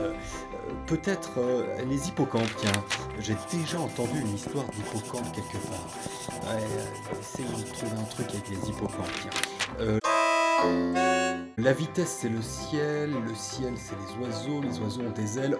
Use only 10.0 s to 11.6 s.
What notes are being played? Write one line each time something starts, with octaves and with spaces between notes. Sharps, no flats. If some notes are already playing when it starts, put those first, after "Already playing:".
E4 C5 C#5 D#5 A5
F2 C#4
F#4 C#5